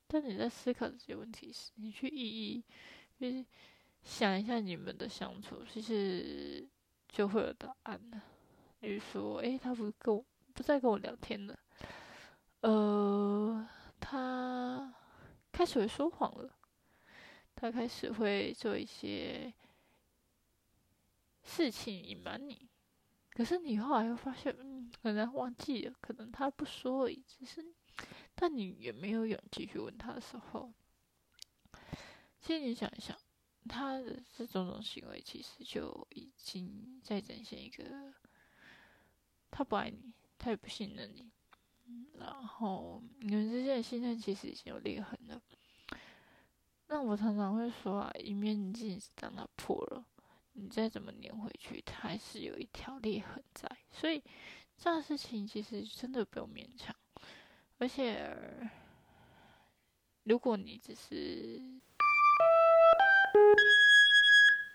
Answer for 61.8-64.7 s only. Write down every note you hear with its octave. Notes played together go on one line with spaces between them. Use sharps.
D6
E5
G5
G#4
G#6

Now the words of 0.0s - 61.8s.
但你在思考这些问题时，你去一一去想一下你们的相处，其实就会有答案了。比如说，诶，他不跟我不再跟我聊天了，呃，他开始会说谎了，他开始会做一些事情隐瞒你，可是你后来又发现，嗯，可能忘记了，可能他不说而已，只是，但你也没有勇气去问他的时候，其实你想一想，他的这种种行为，其实就已经在展现一个。他不爱你，他也不信任你，然后你们之间的信任其实已经有裂痕了。那我常常会说啊，一面镜子当它破了，你再怎么粘回去，它还是有一条裂痕在。所以这样事情其实真的不用勉强。而且，如果你只是